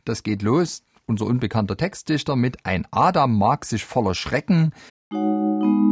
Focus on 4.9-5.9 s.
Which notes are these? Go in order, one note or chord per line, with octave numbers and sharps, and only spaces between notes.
G#3 D#4 F#4 C#5 F#5
G#3 B3 D#4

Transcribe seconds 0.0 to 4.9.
Das geht los. Unser unbekannter Textdichter mit Ein Adam mag sich voller Schrecken